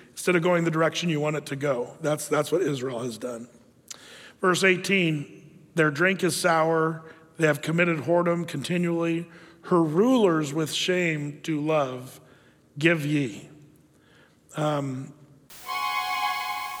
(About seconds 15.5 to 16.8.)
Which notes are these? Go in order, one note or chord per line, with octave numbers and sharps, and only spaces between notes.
F#5 G#5 C6 C#6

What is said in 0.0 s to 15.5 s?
instead of going the direction you want it to go. That's, that's what Israel has done. Verse 18, their drink is sour they have committed whoredom continually. Her rulers with shame do love. Give ye. Um,